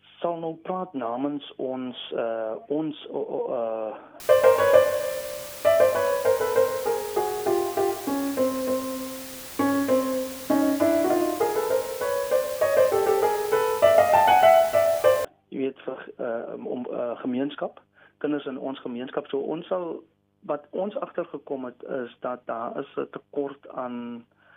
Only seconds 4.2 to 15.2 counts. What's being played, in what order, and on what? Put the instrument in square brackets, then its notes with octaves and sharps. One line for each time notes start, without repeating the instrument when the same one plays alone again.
[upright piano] C5 D5
A#4 C5
B4 C#5
C5 D5
D5 E5
C5 D5
B4 C#5
A#4 C5
A4 B4
A#4 C5
G#4 A#4
F#4 G#4
F4 G4
F4 G4
C#4
C4
C4
C#4
C4
C#4 D#4
D4 E4
F#4
D#4 F4
G#4 A#4
A4 B4
A#4 C5
B4 C#5
C5 D5
C#5 D#5
C5 D5
G4 A4
G4 A4
G#4 A#4
A4 B4
D5 E5
D#5 F5
G5 A5
F#5 G#5
E5 F#5
D5 E5
C5 D5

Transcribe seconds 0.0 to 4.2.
sal nou praat namens ons uh ons uh